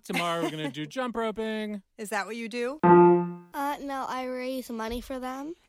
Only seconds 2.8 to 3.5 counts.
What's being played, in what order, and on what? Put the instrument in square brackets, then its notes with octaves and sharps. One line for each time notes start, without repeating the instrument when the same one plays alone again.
[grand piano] F3